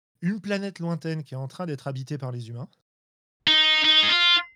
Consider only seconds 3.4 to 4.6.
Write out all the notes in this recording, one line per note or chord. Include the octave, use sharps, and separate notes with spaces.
D#4
D#4
G#4
F4